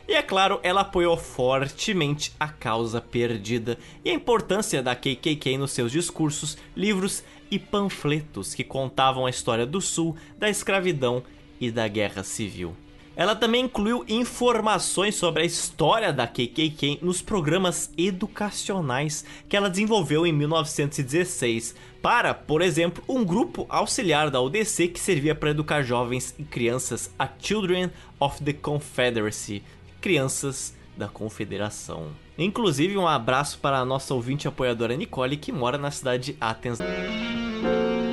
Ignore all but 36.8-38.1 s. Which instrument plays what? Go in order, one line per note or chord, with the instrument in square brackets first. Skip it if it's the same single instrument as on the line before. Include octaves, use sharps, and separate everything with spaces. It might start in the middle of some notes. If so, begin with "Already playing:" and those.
Already playing: [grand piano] F3 C4 F4 A4 D#5 [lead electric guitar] F#3
[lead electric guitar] A3
A#3
A#3
A3
[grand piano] F3 C4 F#4 A4 C5 [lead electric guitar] A#3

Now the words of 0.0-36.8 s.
E é claro, ela apoiou fortemente a causa perdida e a importância da KKK nos seus discursos, livros e panfletos que contavam a história do Sul, da escravidão e da Guerra Civil. Ela também incluiu informações sobre a história da KKK nos programas educacionais que ela desenvolveu em 1916 para, por exemplo, um grupo auxiliar da UDC que servia para educar jovens e crianças a Children of the Confederacy, crianças da Confederação. Inclusive, um abraço para a nossa ouvinte apoiadora Nicole, que mora na cidade de Athens,